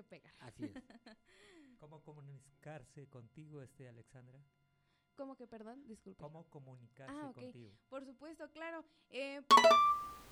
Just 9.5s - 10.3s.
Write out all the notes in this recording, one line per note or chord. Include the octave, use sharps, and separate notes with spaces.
C#6
B5
E5
D6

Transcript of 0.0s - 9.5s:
pegar. Así es. ¿Cómo comunicarse contigo, este Alexandra? ¿Cómo que, perdón? Disculpe. ¿Cómo comunicarse Ah, ok. contigo? Por supuesto, claro. Eh,